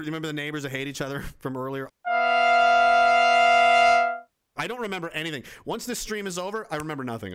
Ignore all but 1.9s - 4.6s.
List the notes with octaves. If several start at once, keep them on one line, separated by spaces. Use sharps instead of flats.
B3 E5 F5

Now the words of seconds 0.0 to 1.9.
Remember the neighbors that hate each other from earlier?